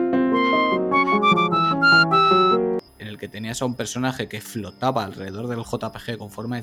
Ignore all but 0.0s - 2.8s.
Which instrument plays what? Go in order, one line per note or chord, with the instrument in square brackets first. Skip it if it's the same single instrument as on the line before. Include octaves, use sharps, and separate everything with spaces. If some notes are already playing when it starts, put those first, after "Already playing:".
Already playing: [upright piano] C4 F4
C4
[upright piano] A#3 [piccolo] C6
[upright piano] D#4
F#3
[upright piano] C#4 [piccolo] C#6
[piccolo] C#6
[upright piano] G#3
[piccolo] D6
[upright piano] F3
[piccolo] D6
[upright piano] E3 [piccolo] E6
[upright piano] C#4
[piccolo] F6
[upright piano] E3
[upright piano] G4 [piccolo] E6
[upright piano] F#3
A#3